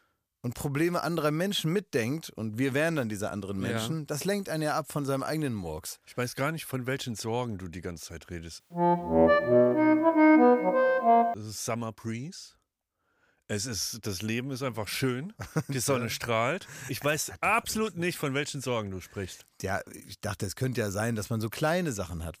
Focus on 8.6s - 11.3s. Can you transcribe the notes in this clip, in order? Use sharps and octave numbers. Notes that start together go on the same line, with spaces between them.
F3
E2
D5
B2
D#4
E4
D#4
B3
F#3
C5
A#3